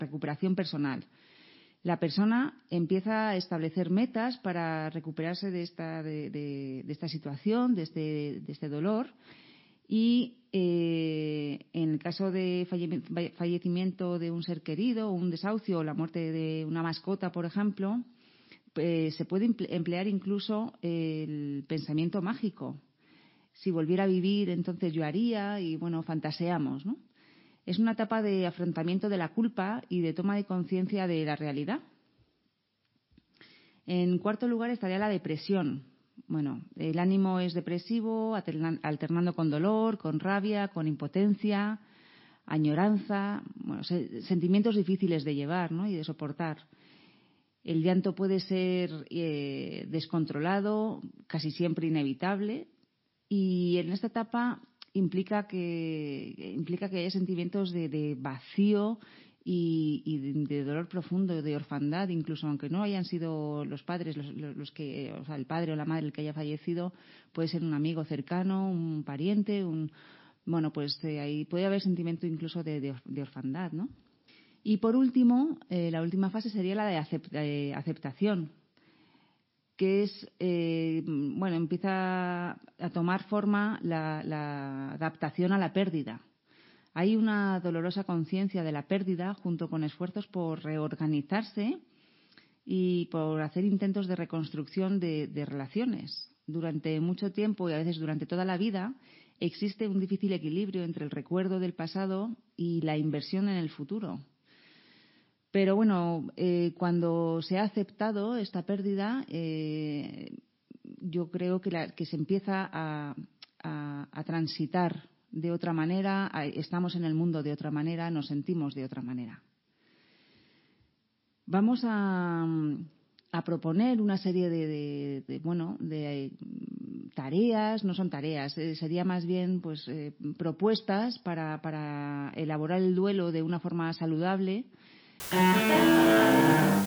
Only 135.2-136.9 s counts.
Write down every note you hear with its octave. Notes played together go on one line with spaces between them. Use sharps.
F#3
A3
D#4
E2 E4
A3
C3
D#3
G2